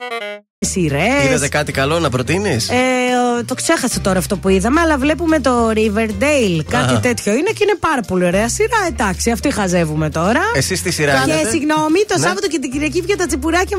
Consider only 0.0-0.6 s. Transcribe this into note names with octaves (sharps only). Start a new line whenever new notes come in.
B3
A#3
G#3